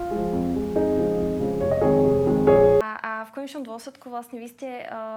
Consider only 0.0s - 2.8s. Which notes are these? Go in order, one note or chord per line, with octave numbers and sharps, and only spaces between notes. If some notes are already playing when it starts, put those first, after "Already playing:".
Already playing: F4
F3 G#3
F2
F3 G#3
F2 D#4 G#4
C#3 F3 G#3
F2
C#3 F3 G#3
F1 C#5
D#5
F2 D#3 G#3 G#4 C#5
F1
F2 D#3 G#3
A#1 G#4 C#5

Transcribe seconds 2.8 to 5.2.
a v konečnom dôsledku vlastne vy ste